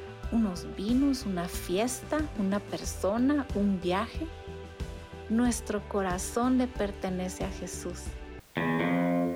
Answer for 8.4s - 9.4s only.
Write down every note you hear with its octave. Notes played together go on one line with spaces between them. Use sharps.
E2
F2